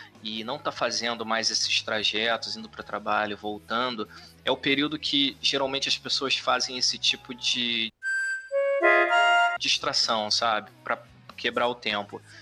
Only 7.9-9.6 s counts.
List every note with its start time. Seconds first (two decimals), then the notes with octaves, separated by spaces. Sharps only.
8.02 G6
8.51 C#5
8.82 F4 G#4 D#5 E5
9.09 F5 A#5 F6